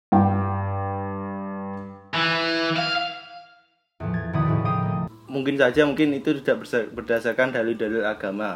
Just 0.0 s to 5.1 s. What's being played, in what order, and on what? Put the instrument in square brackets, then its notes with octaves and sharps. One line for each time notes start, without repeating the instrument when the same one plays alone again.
[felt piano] G2 G5
[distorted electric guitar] E3
F5
[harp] E2 A2 F3
G#6 A6
E2 B2 D#3 D5 B5 D#6
D#2 A2 C#3 F3
F5 G5 D#6
A3 A#3